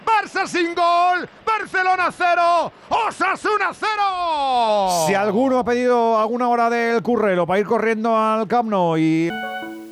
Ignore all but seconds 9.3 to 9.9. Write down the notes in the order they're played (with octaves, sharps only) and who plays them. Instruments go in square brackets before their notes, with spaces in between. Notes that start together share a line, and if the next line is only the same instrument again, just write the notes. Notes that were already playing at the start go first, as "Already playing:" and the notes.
Already playing: [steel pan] A3 [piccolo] F#5
[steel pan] C#5
E4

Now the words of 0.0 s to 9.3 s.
Barça sin gol, Barcelona 0, Osasuna 0. Si alguno ha pedido alguna hora del currero para ir corriendo al Camp Nou y